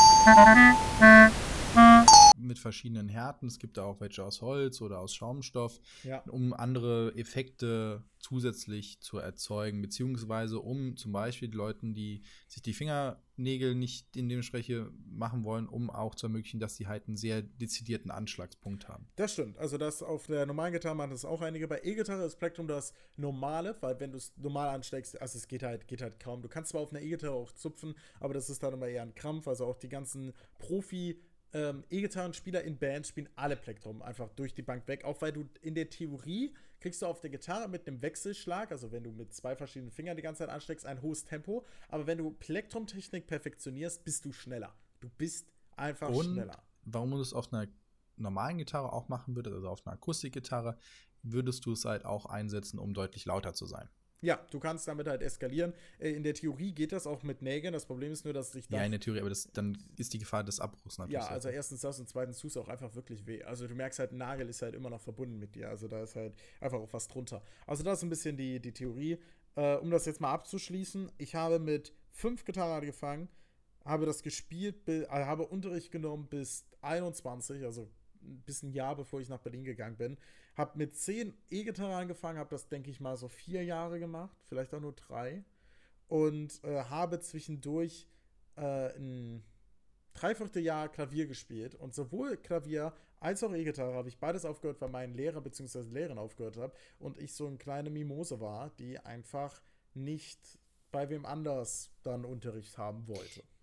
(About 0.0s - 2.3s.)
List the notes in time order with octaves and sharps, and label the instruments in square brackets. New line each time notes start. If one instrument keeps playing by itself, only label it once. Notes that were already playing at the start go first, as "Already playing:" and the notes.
Already playing: [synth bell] A5
[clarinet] A3
G#3
A3
B3
A3
A#3
[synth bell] A5
G#5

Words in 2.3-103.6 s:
mit verschiedenen Härten. Es gibt da auch welche aus Holz oder aus Schaumstoff, ja. um andere Effekte zusätzlich zu erzeugen, beziehungsweise um zum Beispiel Leuten, die sich die Fingernägel nicht in dem Spreche machen wollen, um auch zu ermöglichen, dass sie halt einen sehr dezidierten Anschlagspunkt haben. Das stimmt. Also das auf der normalen Gitarre machen das auch einige. Bei E-Gitarre ist Plektrum das normale, weil wenn du es normal ansteckst, also es geht halt, geht halt kaum. Du kannst zwar auf einer E-Gitarre auch zupfen, aber das ist dann immer eher ein Krampf. Also auch die ganzen Profi- ähm, E-Gitarrenspieler in Bands spielen alle Plektrum einfach durch die Bank weg. Auch weil du in der Theorie kriegst du auf der Gitarre mit einem Wechselschlag, also wenn du mit zwei verschiedenen Fingern die ganze Zeit ansteckst, ein hohes Tempo. Aber wenn du Plektrum-Technik perfektionierst, bist du schneller. Du bist einfach Und schneller. Warum du es auf einer normalen Gitarre auch machen würdest, also auf einer Akustikgitarre, würdest du es halt auch einsetzen, um deutlich lauter zu sein. Ja, du kannst damit halt eskalieren. Äh, in der Theorie geht das auch mit Nägeln. Das Problem ist nur, dass sich da. Ja, in der Theorie, aber das, dann ist die Gefahr des Abbruchs natürlich. Ja, also erstens das und zweitens tust du auch einfach wirklich weh. Also du merkst halt, ein Nagel ist halt immer noch verbunden mit dir. Also da ist halt einfach auch was drunter. Also das ist ein bisschen die, die Theorie. Äh, um das jetzt mal abzuschließen, ich habe mit fünf Gitarren angefangen, habe das gespielt, äh, habe Unterricht genommen bis 21, also bis ein Jahr, bevor ich nach Berlin gegangen bin. Habe mit zehn E-Gitarre angefangen, habe das, denke ich mal, so vier Jahre gemacht, vielleicht auch nur drei. Und äh, habe zwischendurch äh, ein Dreivierteljahr Klavier gespielt. Und sowohl Klavier als auch E-Gitarre habe ich beides aufgehört, weil mein Lehrer bzw. Lehrerin aufgehört hat. Und ich so eine kleine Mimose war, die einfach nicht bei wem anders dann Unterricht haben wollte.